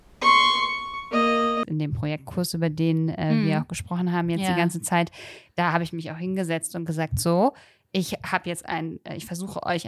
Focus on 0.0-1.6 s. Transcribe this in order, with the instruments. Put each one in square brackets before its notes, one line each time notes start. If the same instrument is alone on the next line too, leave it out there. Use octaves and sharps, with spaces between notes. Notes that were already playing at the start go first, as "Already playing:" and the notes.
[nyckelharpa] C6 C#6
C#6
A#3 D#5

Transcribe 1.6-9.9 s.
in dem Projektkurs, über den äh, mhm. wir auch gesprochen haben jetzt ja. die ganze Zeit, da habe ich mich auch hingesetzt und gesagt, so, ich habe jetzt ein, äh, ich versuche euch